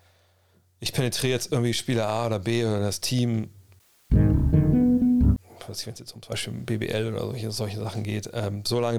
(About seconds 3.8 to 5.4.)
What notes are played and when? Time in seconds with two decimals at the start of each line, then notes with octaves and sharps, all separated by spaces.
4.11 B1 G#2 D#3
4.33 D#1 C#2
4.53 F1 F2 D3 D#3
4.73 B3
5.02 B3
5.20 C#2 G2